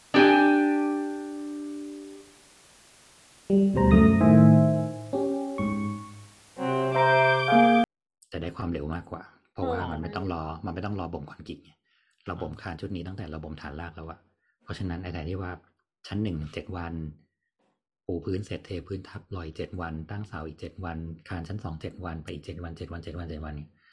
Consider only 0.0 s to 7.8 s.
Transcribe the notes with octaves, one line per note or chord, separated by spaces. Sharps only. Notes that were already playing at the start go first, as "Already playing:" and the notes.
D4 G4 G#5
G3
D2 B2 G3 C5 A#5
F#2 A3 D#6 A#6
A2 D#3 C5 E5 G#5
C#4 G4
G#2 C#6
C3 F#3 C4
C5 E5 A#5 D6 G6
A#3 G#4 F5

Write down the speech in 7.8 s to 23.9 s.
แต่ได้ความเร็วมากกว่าเพราะว่ามันไม่ต้องรอ มันไม่ต้องรอบ่มคอนกรีตไงเราบ่มคานชุดนี้ตั้งแต่เราบ่มฐานรากแล้วอะเพราะฉะนั้นไอ้แต่ที่ว่าชั้นหนึ่งเจ็ดวันปูพื้นเสร็จเทพื้นทับลอยเจ็ดวัน ตั้งเสาอีกเจ็ดวัน คานชั้นสองเจ็ดวันไปอีกเจ็ดวันเจ็ดวันเจ็ดวันเจ็ดวันเนี่ย